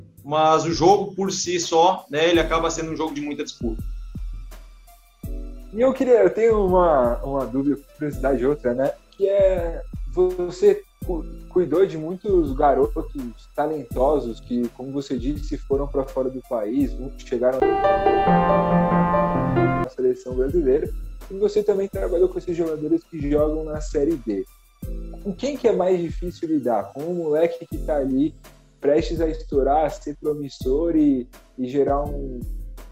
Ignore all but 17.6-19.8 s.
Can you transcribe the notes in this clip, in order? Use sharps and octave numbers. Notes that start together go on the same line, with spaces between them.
G4
D5
G4
F3
D5
F3
F3
D5
C3
F4